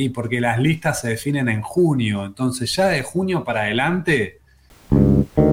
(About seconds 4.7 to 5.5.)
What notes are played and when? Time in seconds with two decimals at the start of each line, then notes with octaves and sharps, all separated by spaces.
4.92 C#2 G2
5.37 D2 D#3